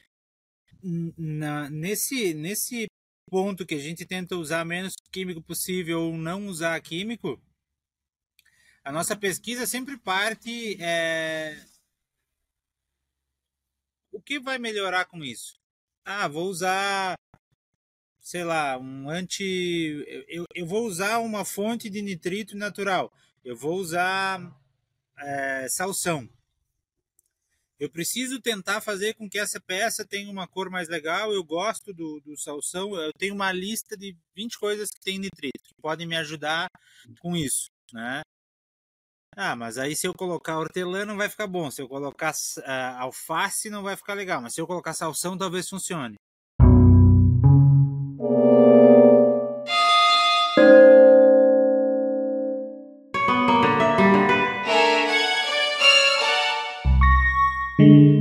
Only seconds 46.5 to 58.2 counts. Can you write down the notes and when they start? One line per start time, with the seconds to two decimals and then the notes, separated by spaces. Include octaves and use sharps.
46.60 B1 F#2 B2
47.44 C#3
48.20 C3 A#3 B3 G#4 D5
49.68 F5 D#6
50.57 A3 C#4 D#4 C5 D5 G#6
53.14 C#5
53.28 B3
53.48 A#3
53.63 D3
53.80 E5
53.98 G3
54.14 D3
54.29 B4
54.66 A3 D4 A#4 E5 G#5
55.06 F#5 G#6
55.44 D5
55.80 C#5 D5 E6 F6
56.18 A#4 D5 F#5 A5
56.85 C2
57.01 C#6 A#6
57.79 D3 G#3